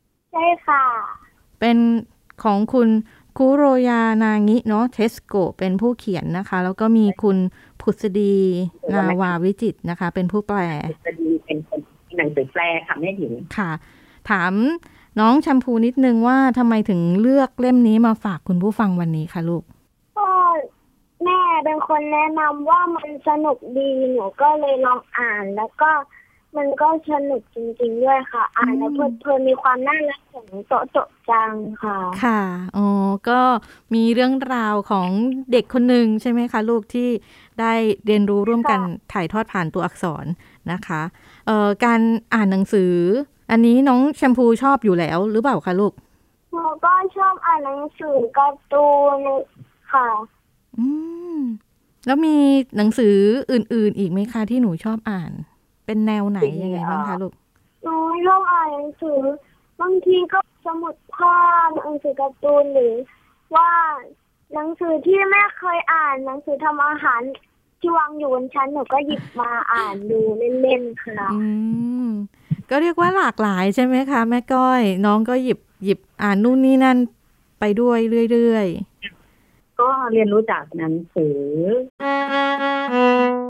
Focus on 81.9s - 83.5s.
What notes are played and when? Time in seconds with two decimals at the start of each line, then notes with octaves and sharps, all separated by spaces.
82.01 C#4
82.30 C#4
82.60 C#4
82.90 B3